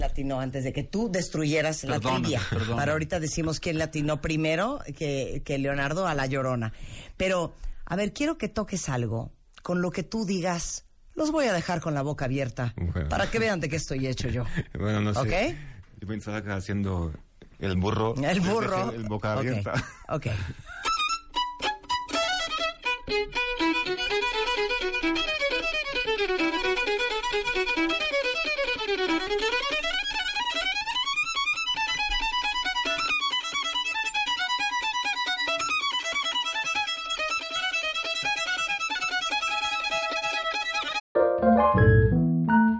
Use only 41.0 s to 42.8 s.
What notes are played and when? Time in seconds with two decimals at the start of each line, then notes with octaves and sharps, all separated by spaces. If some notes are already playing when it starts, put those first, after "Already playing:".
41.15 F4 A#4 C5 D5 D#5
41.43 A3 C5 F5
41.56 B4 D5 G#5 C6
41.74 B1 F#2 A2 A4 G#6
42.11 E3 B3
42.48 A3 A#5 F#6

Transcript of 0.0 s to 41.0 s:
latinó antes de que tú destruyeras la trivia. perdóname. Para ahorita decimos quién latinó primero que, que Leonardo a la llorona. Pero, a ver, quiero que toques algo con lo que tú digas. Los voy a dejar con la boca abierta Bueno. para que vean de qué estoy hecho yo. Bueno, no sé. ¿Ok? Yo pensaba que haciendo el burro. El burro. El boca Ok, abierta. Ok.